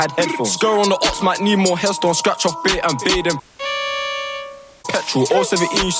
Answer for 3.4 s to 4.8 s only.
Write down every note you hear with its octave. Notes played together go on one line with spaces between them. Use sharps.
C#5 D5